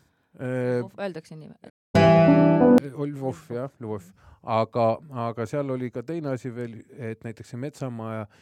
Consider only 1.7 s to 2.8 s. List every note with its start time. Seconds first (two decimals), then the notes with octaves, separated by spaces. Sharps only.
1.94 E3 G3
2.27 D4
2.60 B3